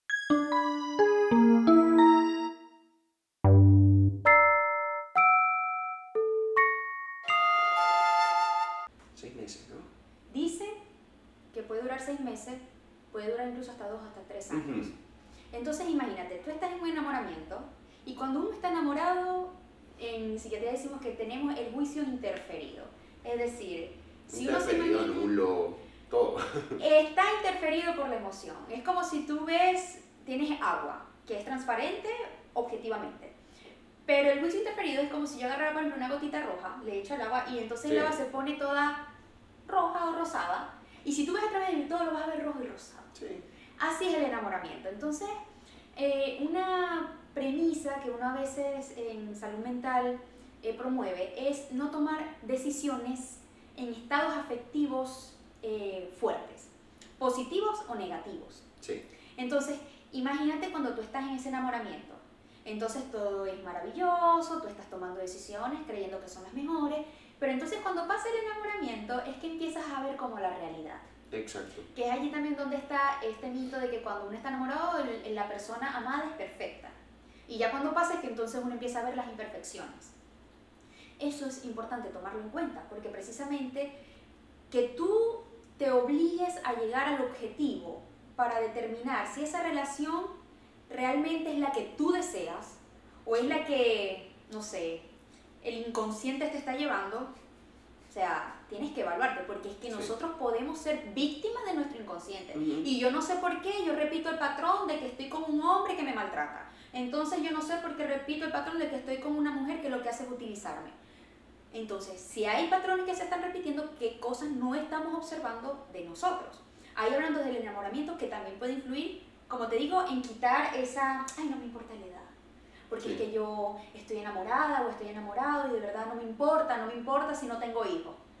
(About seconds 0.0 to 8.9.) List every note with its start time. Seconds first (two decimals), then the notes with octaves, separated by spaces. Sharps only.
0.10 G#6
0.30 D4
0.52 B5
0.99 G#4
1.31 A#3
1.67 E4
1.98 A#5
3.44 G2
4.25 D5 A#5 E6 A6 C7
5.16 F#5 E6 D7
6.15 A4
6.57 C#6 A#6 C#7
7.28 F5 D#6 C7 F7
7.76 A5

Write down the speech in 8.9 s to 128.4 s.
Seis meses, ¿no? Dice que puede durar seis meses, puede durar incluso hasta dos, hasta tres años. Entonces imagínate, tú estás en un enamoramiento y cuando uno está enamorado en psiquiatría decimos que tenemos el juicio interferido. Es decir, si uno se imagina, nulo, todo. Está interferido por la emoción. Es como si tú ves, tienes agua, que es transparente objetivamente. Pero el juicio interferido es como si yo agarrara, por ejemplo, una gotita roja, le echo el agua y entonces el agua se pone toda roja o rosada. Y si tú ves a través de todo, lo vas a ver rojo y rosado. Así es el enamoramiento. Entonces, eh, una premisa que uno a veces en salud mental eh, promueve es no tomar decisiones en estados afectivos eh, fuertes, positivos o negativos. Sí. Entonces, imagínate cuando tú estás en ese enamoramiento. Entonces todo es maravilloso, tú estás tomando decisiones creyendo que son las mejores, pero entonces cuando pasa el enamoramiento es que empiezas a ver como la realidad. Exacto. Que es allí también donde está este mito de que cuando uno está enamorado, la persona amada es perfecta. Y ya cuando pasa es que entonces uno empieza a ver las imperfecciones. Eso es importante tomarlo en cuenta, porque precisamente que tú te obligues a llegar al objetivo para determinar si esa relación realmente es la que tú deseas o es la que, no sé, el inconsciente te está llevando, o sea, tienes que evaluarte, porque es que nosotros podemos ser víctimas de nuestro inconsciente. Y yo no sé por qué, yo repito el patrón de que estoy con un hombre que me maltrata. Entonces yo no sé por qué repito el patrón de que estoy con una mujer que lo que hace es utilizarme. Entonces, si hay patrones que se están repitiendo, ¿qué cosas no estamos observando de nosotros? Ahí hablando del enamoramiento que también puede influir, como te digo, en quitar esa, ay, no me importa la edad. Porque es que yo estoy enamorada o estoy enamorado y de verdad no me importa, no me importa si no tengo hijos.